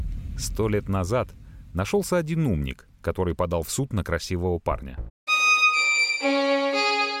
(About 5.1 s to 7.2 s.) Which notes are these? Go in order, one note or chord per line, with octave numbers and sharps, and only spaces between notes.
D#6
D7
C#4
G#4